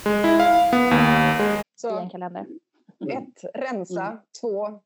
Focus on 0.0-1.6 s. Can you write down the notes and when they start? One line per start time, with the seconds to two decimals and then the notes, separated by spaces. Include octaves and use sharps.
0.06 G#3
0.24 E4
0.40 F5
0.73 B3
0.91 D#2
1.39 G#3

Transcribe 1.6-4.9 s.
Så en kalender. ett, rensa. Mm. Två,